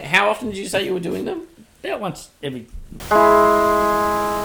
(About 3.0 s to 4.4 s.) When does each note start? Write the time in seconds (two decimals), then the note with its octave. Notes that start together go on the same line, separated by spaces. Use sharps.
3.11 G#3 E4